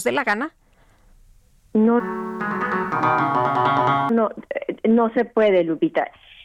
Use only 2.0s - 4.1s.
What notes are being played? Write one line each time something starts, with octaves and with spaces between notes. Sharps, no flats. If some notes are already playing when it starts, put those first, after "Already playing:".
Already playing: F#3 A3
E3 G#3
F#3 A3
G#3 B3
F#3 A3
B2 D#3
B2 D#3
C#3
B2
C#3
B2
C#3
B2
C#3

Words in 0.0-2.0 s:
dé la gana? No,